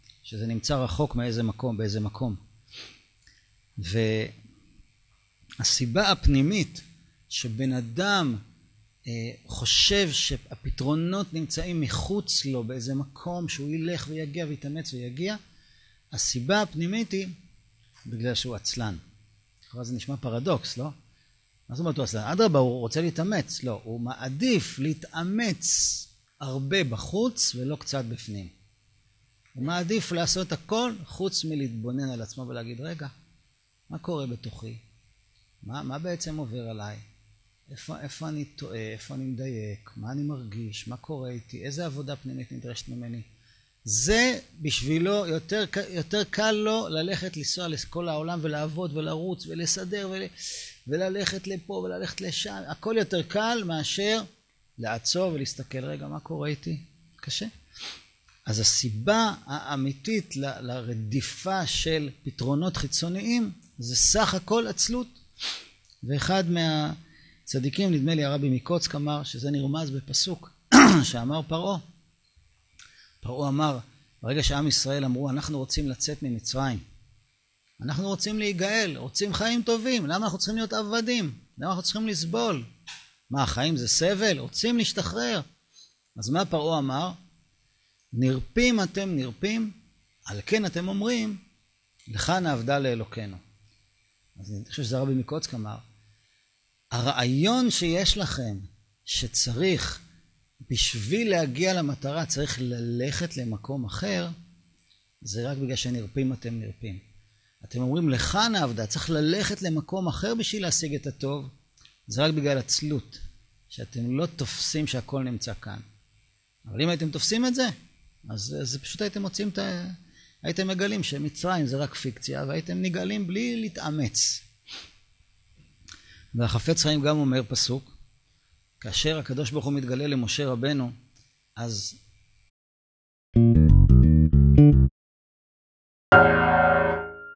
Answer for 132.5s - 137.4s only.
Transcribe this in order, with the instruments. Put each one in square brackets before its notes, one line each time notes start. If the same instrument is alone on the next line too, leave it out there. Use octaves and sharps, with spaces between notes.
[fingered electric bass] A#2
D#2
F#1
B1
D#2
C#2
D3
C2
[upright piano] A1 E2 F6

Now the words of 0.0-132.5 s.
שזה נמצא רחוק מאיזה מקום, באיזה מקום. והסיבה הפנימית שבן אדם אה, חושב שהפתרונות נמצאים מחוץ לו באיזה מקום שהוא ילך ויגיע ויתאמץ ויגיע, הסיבה הפנימית היא בגלל שהוא עצלן. לכאורה זה נשמע פרדוקס, לא? מה זאת אומרת הוא עצלן? אדרבה, הוא רוצה להתאמץ. לא, הוא מעדיף להתאמץ הרבה בחוץ ולא קצת בפנים. הוא מעדיף לעשות הכל חוץ מלהתבונן על עצמו ולהגיד, רגע, מה קורה בתוכי? מה, מה בעצם עובר עליי? איפה, איפה אני טועה? איפה אני מדייק? מה אני מרגיש? מה קורה איתי? איזה עבודה פנימית נדרשת ממני? זה בשבילו יותר, יותר קל לו ללכת לנסוע לכל העולם ולעבוד ולרוץ ולסדר ול, וללכת לפה וללכת לשם. הכל יותר קל מאשר לעצור ולהסתכל, רגע, מה קורה איתי? קשה. אז הסיבה האמיתית ל, לרדיפה של פתרונות חיצוניים זה סך הכל עצלות. ואחד מהצדיקים, נדמה לי הרבי מקוצק אמר שזה נרמז בפסוק שאמר פרעה. פרעה אמר, ברגע שעם ישראל אמרו, אנחנו רוצים לצאת ממצרים, אנחנו רוצים להיגאל, רוצים חיים טובים, למה אנחנו צריכים להיות עבדים? למה אנחנו צריכים לסבול? מה, החיים זה סבל? רוצים להשתחרר. אז מה פרעה אמר? נרפים אתם נרפים, על כן אתם אומרים, לך נעבדה לאלוקינו. אז אני חושב שזה הרבי מקוצק אמר, הרעיון שיש לכם, שצריך, בשביל להגיע למטרה, צריך ללכת למקום אחר, זה רק בגלל שנרפים אתם נרפים. אתם אומרים, לך נעבדה, צריך ללכת למקום אחר בשביל להשיג את הטוב, זה רק בגלל עצלות, שאתם לא תופסים שהכל נמצא כאן. אבל אם הייתם תופסים את זה, אז, אז פשוט הייתם מוצאים את ה... הייתם מגלים שמצרים זה רק פיקציה, והייתם נגאלים בלי להתאמץ. והחפץ חיים גם אומר פסוק, כאשר הקדוש ברוך הוא מתגלה למשה רבנו, אז